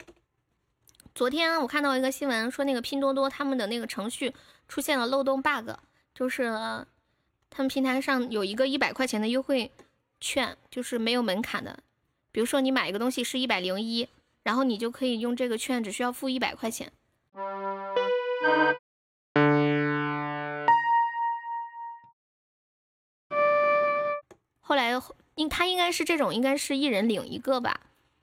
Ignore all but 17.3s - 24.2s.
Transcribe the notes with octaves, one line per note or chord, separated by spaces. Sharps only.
G3
B4
D3 D#4 G6
D3
A#5
D5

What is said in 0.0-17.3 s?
昨天我看到一个新闻，说那个拼多多他们的那个程序 出现了漏洞 bug，就是他们平台上有一个一百块钱的优惠券，就是没有门槛的。比如说你买一个东西是一百零一，然后你就可以用这个券，只需要付一百块钱。